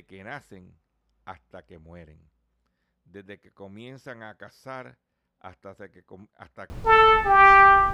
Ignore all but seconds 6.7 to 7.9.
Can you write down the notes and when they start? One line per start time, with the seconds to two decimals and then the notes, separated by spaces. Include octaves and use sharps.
6.85 A4
7.26 G4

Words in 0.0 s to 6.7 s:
que nacen hasta que mueren desde que comienzan a cazar hasta que, hasta